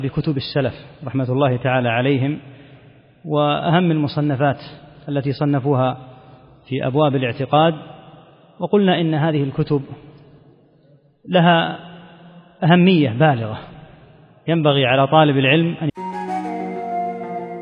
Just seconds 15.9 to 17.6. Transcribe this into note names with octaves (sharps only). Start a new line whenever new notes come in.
F#3 A#5
F#4 G#5
D#4 F#5
A#3 F5 F#5
F#3
F#3
F4
A#3
F3
F3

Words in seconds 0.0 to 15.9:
بكتب السلف رحمة الله تعالى عليهم وأهم المصنفات التي صنفوها في أبواب الاعتقاد. وقلنا إن هذه الكتب لها أهمية بالغة. ينبغي على طالب العلم أن